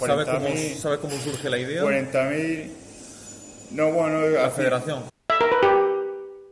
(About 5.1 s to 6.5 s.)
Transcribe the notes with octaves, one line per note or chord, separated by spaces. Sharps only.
E5
A#4
B4
G4